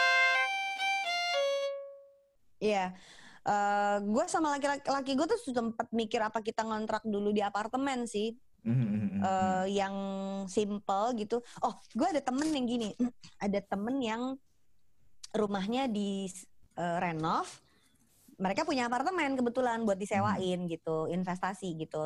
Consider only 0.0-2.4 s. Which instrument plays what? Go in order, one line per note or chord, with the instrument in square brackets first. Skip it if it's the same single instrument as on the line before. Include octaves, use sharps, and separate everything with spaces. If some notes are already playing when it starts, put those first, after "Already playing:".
Already playing: [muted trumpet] C5 [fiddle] F5
[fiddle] G5
G5
F5
C#5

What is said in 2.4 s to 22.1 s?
Iya. Eh gue sama laki-laki laki gue tuh sempat mikir apa kita ngontrak dulu di apartemen sih, Mhm, eh, yang simple gitu. Oh, gue ada temen yang gini, ada temen yang rumahnya di eh, renov, mereka punya apartemen kebetulan buat disewain gitu, investasi gitu.